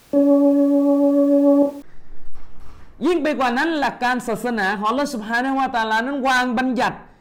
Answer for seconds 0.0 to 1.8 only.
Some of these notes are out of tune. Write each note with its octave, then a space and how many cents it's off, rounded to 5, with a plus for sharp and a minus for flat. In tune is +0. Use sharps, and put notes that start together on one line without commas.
C#4 +35